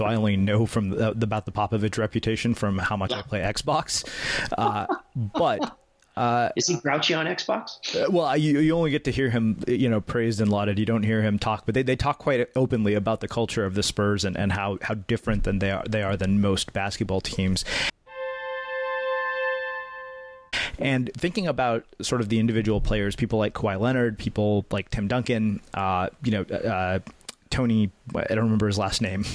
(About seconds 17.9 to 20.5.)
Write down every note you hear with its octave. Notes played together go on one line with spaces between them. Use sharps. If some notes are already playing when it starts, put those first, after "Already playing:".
C5 A5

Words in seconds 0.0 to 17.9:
So I only know from the, about the Popovich reputation from how much I play Xbox. Uh, but uh, Is he grouchy on Xbox? Uh, well, you, you only get to hear him, you know, praised and lauded. You don't hear him talk, but they, they talk quite openly about the culture of the Spurs and, and how, how different than they are they are than most basketball teams.